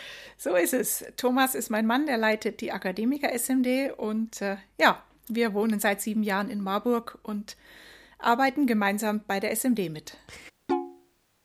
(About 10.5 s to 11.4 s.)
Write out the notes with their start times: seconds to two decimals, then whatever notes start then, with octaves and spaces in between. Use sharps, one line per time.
10.69 C#4 F4 F#5 G#5